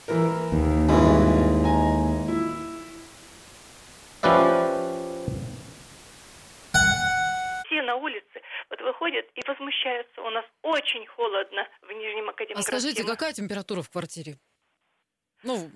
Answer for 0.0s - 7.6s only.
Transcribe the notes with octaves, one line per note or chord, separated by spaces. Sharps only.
E3 A#4
D#2
G#1 G2 E3 G#3 B5
D#5 G#5 A#5
E4
F3 C#4 G4 B4 D5 E5
F#5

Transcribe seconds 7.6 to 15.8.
все на улице вот выходят и возмущаются. У нас очень холодно в Нижнем Академгородке. А скажите, какая температура в квартире? Ну,